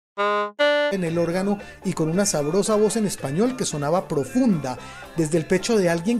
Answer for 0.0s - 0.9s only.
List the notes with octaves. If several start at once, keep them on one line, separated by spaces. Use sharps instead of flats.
G#3
D4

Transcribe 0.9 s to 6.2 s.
en el órgano y con una sabrosa voz en español que sonaba profunda, desde el pecho de alguien